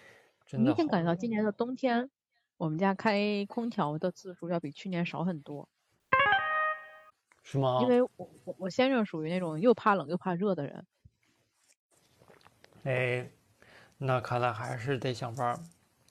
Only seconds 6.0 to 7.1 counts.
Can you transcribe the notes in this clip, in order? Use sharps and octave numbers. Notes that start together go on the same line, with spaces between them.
C5
C#5
G#4
G5
D#5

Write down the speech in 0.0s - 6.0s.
真的。明显感觉到今年的冬天，我们家开空调的次数要比去年少很多。